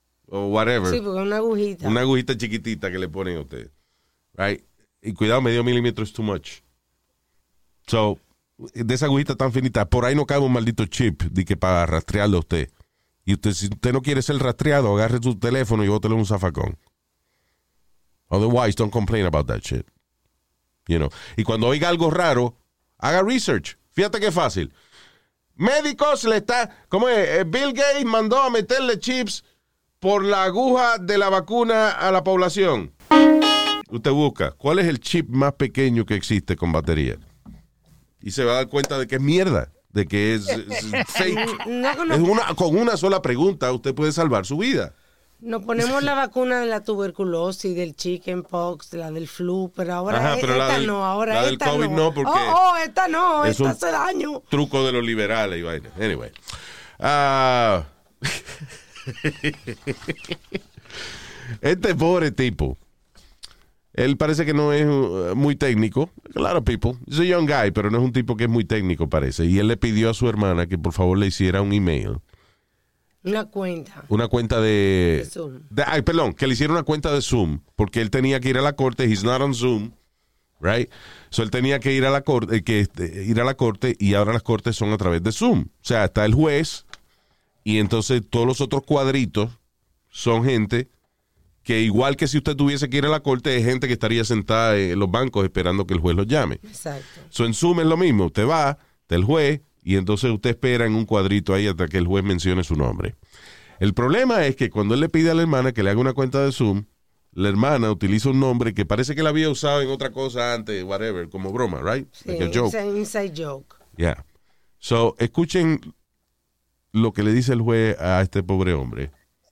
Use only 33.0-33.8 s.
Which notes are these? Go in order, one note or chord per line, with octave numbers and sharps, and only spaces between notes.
C#4 D#4
G#4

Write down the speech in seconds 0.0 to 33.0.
o whatever. sí, porque una agujita. Una agujita chiquitita que le ponen a usted. Right? Y cuidado, medio milímetro es too much. So, de esa agujita tan finita, por ahí no cabe un maldito chip de que para rastrearlo a usted. Y usted, si usted no quiere ser rastreado, agarre su teléfono y bótele un zafacón. Otherwise, don't complain about that shit. You know. Y cuando oiga algo raro, haga research. Fíjate qué fácil. Médicos le está. ¿Cómo es? Eh, Bill Gates mandó a meterle chips por la aguja de la vacuna a la población.